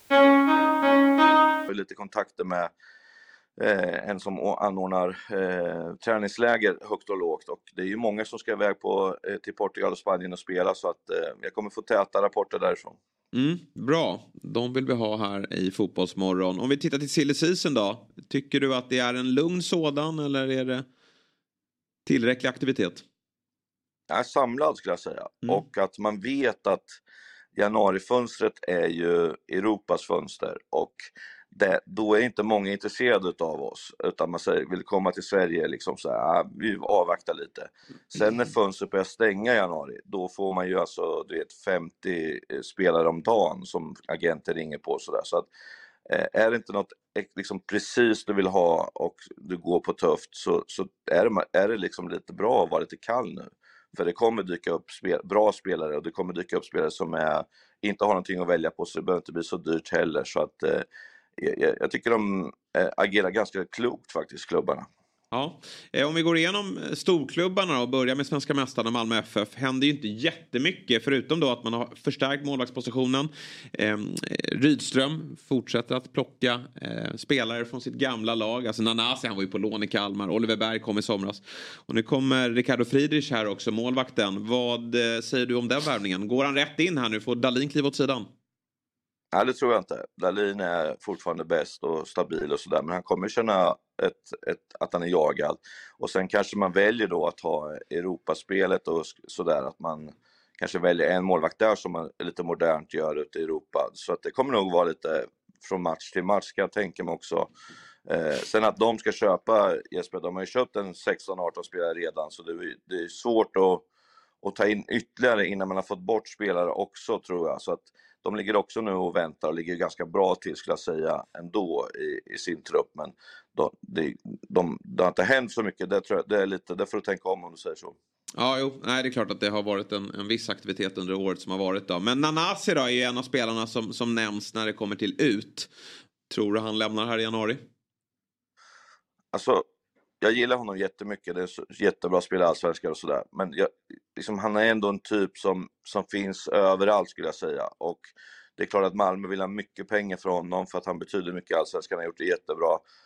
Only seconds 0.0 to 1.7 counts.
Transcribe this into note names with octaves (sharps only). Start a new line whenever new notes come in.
C#4
D#4
C#4
D#4